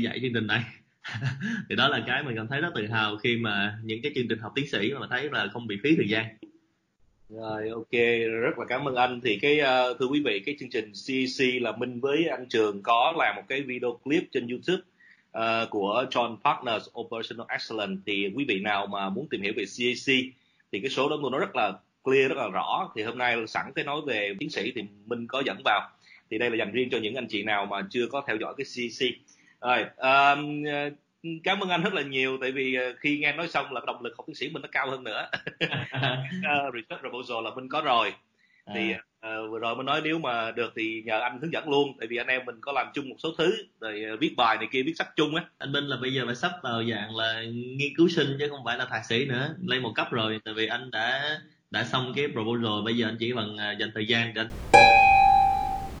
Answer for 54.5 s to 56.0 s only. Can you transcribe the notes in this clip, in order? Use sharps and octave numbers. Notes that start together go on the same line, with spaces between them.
G5 G#5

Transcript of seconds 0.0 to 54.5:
dạy chương trình này. Thì đó là cái mình cảm thấy rất tự hào khi mà những cái chương trình học tiến sĩ mà thấy là không bị phí thời gian. Rồi ok rất là cảm ơn anh. Thì cái uh, thưa quý vị cái chương trình CEC là Minh với anh Trường có làm một cái video clip trên YouTube uh, của John Partners Operational Excellence thì quý vị nào mà muốn tìm hiểu về CEC thì cái số đó tôi nói rất là clear rất là rõ. Thì hôm nay sẵn cái nói về tiến sĩ thì Minh có dẫn vào. Thì đây là dành riêng cho những anh chị nào mà chưa có theo dõi cái CEC rồi um, cảm ơn anh rất là nhiều tại vì ờ, khi nghe nói xong là động lực học tiến sĩ mình nó cao hơn nữa. Uh, research proposal là mình có rồi thì uh, vừa rồi mình nói nếu mà được thì nhờ anh hướng dẫn luôn tại vì anh em mình có làm chung một số thứ rồi uh, viết bài này kia viết sách chung á. Anh Minh là bây giờ phải sắp vào dạng là nghiên cứu sinh chứ không phải là thạc sĩ nữa. Lên một cấp rồi tại vì anh đã đã xong cái proposal bây giờ anh chỉ bằng uh, dành thời gian để anh